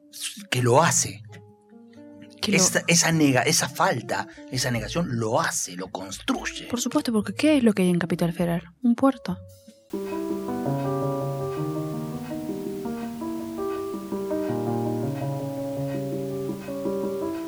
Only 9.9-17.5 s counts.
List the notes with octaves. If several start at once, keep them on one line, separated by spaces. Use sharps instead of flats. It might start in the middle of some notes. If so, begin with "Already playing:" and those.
G3
E4
G3
B3
C#3
G4
C#3
C#3
G4
D#3
D#4
A#3
B3
D#4
G3
G3
A#3
A#3
E4
E4
G4
G4
G3
G3
D#4
A#2
A#2
D#4
C#3
C#3
C#3
C#4
C#3
G3
G3
G4
G3
C#4
G3
G3
E4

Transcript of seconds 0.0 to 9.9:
que lo hace. Que lo- esa, esa nega, esa falta, esa negación lo hace, lo construye. Por supuesto, porque ¿qué es lo que hay en Capital Federal? Un puerto.